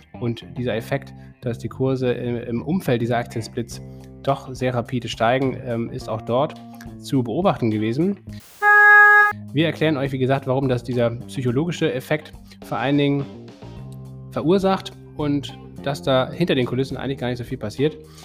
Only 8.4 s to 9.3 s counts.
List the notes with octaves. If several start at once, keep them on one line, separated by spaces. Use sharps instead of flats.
G#4